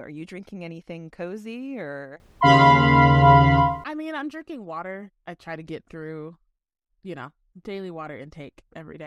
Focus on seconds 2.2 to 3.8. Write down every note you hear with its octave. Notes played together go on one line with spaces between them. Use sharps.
D#2 C#3 F5 B5 C6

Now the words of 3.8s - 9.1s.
I mean, I'm drinking water. I try to get through, you know, daily water intake every day.